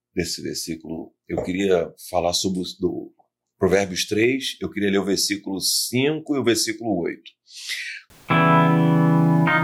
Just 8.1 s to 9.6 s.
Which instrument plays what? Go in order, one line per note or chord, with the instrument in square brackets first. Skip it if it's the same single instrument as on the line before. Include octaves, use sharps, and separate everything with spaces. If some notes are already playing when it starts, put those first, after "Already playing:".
[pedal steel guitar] C#3 E3 G3 B3 E4
D#4 F4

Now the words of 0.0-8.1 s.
desse versículo. Eu queria falar sobre o Provérbios 3, eu queria ler o versículo 5 e o versículo 8.